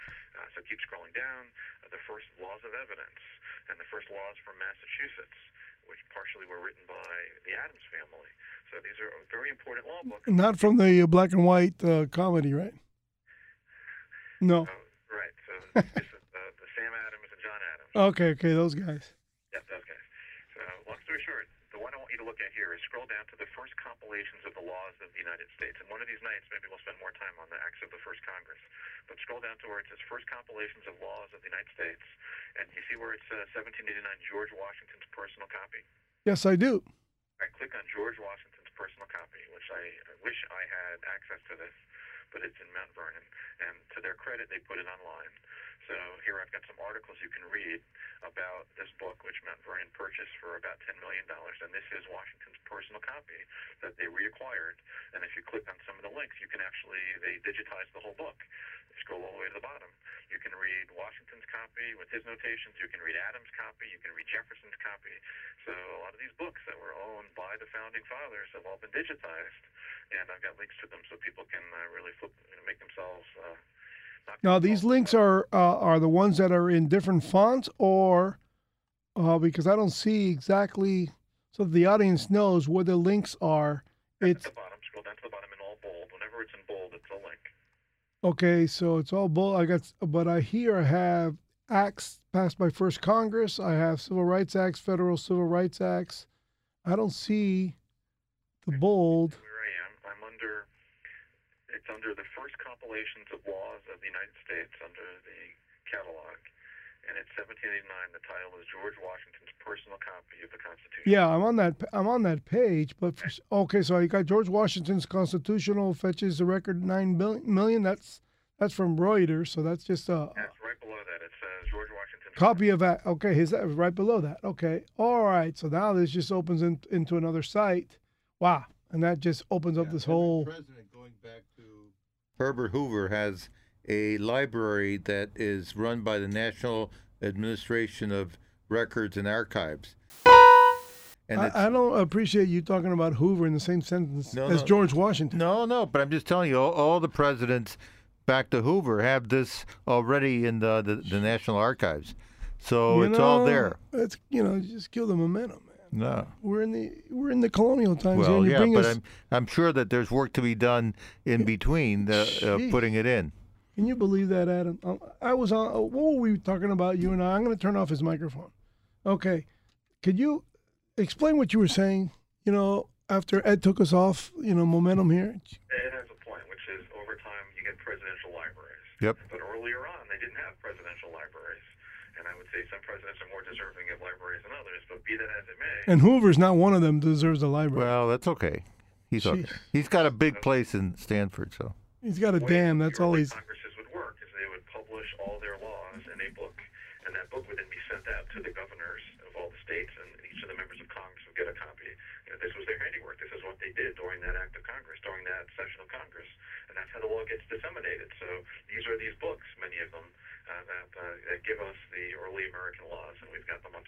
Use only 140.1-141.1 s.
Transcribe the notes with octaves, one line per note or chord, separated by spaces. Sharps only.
B4 A#5 B5